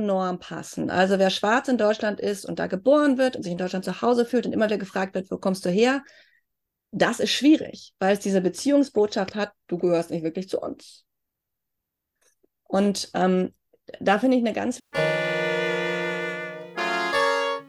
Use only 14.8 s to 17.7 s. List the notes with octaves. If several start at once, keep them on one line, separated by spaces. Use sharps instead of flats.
D#3 F3 C#4 D4 A#4 B4
F#3 A3 C#4 F4 G#4
A#4 C#5 D5 A5